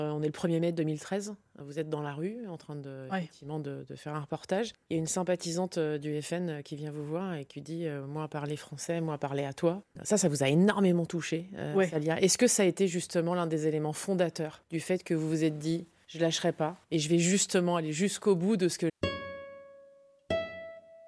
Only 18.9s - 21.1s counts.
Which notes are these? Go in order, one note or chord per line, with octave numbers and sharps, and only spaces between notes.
C#5
E5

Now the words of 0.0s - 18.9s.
Euh, on est le 1er mai 2013. Vous êtes dans la rue en train de, ouais. effectivement, de, de, faire un reportage. Il y a une sympathisante euh, du FN euh, qui vient vous voir et qui dit euh, Moi, parler français, moi, parler à toi. Ça, ça vous a énormément touché, euh, ouais. Est-ce que ça a été justement l'un des éléments fondateurs du fait que vous vous êtes dit je lâcherai pas et je vais justement aller jusqu'au bout de ce que